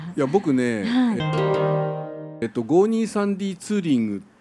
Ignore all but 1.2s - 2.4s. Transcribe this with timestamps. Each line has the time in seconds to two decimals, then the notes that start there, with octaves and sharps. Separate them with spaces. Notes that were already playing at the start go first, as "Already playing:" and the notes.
Already playing: D#3 C5
1.33 G3 A#3
1.54 D#3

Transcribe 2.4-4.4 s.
えっと 523D ツーリングっ